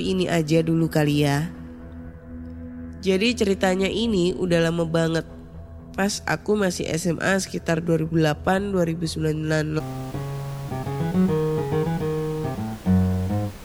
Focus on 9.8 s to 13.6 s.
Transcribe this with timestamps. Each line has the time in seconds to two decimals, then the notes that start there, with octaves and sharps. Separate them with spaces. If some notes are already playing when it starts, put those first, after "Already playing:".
Already playing: C3
10.14 C#3
10.71 C3
10.86 C#3
11.00 E3
11.14 F#3
11.28 D#3
11.57 C#3
11.72 D#3
11.86 E3
12.00 D#3
12.44 C3
12.57 A2
12.86 F#2
13.30 G#2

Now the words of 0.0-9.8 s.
ini aja dulu kali ya. Jadi ceritanya ini udah lama banget. Pas aku masih SMA sekitar 2008-2009